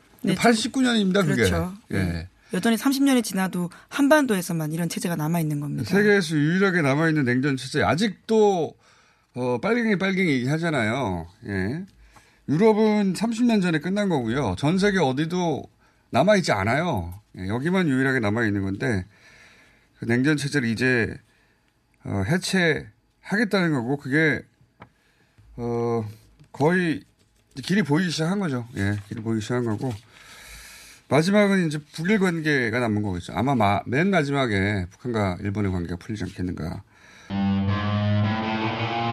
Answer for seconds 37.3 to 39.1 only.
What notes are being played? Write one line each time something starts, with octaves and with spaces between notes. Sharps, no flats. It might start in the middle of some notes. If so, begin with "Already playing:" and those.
Already playing: G2
G#2
A2
A2
A#2
A2
A#2